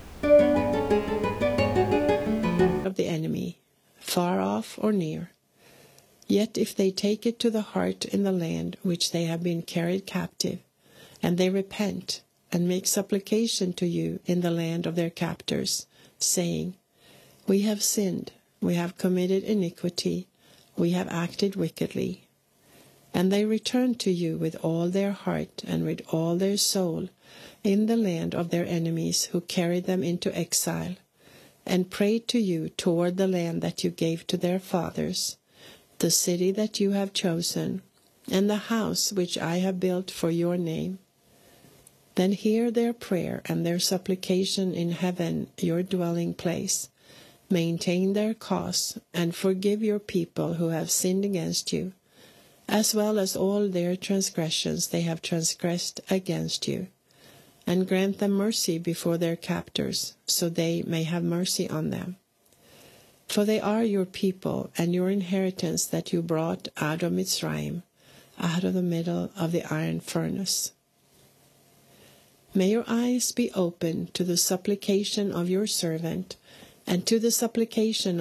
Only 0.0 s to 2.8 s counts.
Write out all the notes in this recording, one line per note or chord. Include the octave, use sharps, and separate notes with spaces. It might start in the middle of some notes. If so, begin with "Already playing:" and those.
D4 D5
B3 C#5
G#2 B4
C#4 A4
G#3 G#4
D2 A4
G#2 B4
B3 D5
G#2 C#5
B2 F#4
D4 G#4
B2 G#4
A3
F3 B4
D2 F#4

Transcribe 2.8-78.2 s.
of the enemy, far off or near, Yet if they take it to the heart in the land which they have been carried captive, and they repent and make supplication to you in the land of their captors, saying, We have sinned, we have committed iniquity, we have acted wickedly. And they returned to you with all their heart and with all their soul in the land of their enemies who carried them into exile, and prayed to you toward the land that you gave to their fathers the city that you have chosen, and the house which I have built for your name. Then hear their prayer and their supplication in heaven, your dwelling place. Maintain their cause, and forgive your people who have sinned against you, as well as all their transgressions they have transgressed against you. And grant them mercy before their captors, so they may have mercy on them. For they are your people and your inheritance that you brought out of Mitzrayim, out of the middle of the iron furnace. May your eyes be open to the supplication of your servant and to the supplication